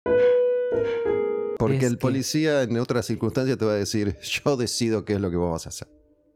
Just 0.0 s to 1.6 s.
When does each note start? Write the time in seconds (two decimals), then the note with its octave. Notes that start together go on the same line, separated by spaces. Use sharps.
0.06 B4
0.72 A#4
1.05 G#4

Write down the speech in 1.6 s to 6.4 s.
Porque es el que- policía en otras circunstancias te va a decir, yo decido qué es lo que vos vas a hacer.